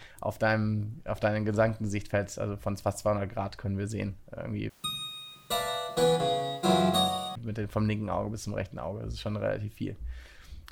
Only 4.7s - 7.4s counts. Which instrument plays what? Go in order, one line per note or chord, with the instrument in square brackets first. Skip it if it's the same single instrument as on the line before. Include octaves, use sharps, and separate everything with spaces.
[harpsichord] D#6
B4 D5 E5 F5 A5 A#5
E3 B3 C#4 D4 B4
C#3
F#2 C#3 E3 F#3 E4 F4
C#5 D#5 F#5 A#5 D6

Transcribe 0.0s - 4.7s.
auf deinem auf deinem gesamten Sichtfeld, also von fast 200 Grad können wir sehen, irgendwie